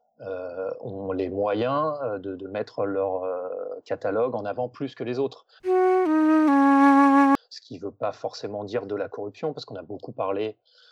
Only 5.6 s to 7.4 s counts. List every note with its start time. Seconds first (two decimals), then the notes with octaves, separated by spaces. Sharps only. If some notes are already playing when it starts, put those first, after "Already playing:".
5.65 F#4
6.06 D#4
6.48 C#4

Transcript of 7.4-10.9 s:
Ce qui ne veut pas forcément dire de la corruption, parce qu'on a beaucoup parlé